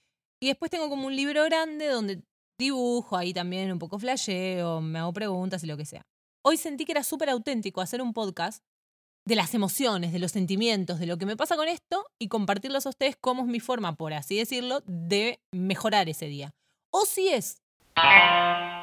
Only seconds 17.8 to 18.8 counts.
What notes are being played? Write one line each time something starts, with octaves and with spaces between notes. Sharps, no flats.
E3
C#3
G3
F3